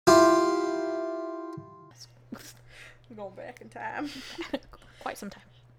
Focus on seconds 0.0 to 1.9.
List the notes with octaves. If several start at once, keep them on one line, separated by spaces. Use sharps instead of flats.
E4 F4 G4 F5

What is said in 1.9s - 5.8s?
We're going back in time. quite some time.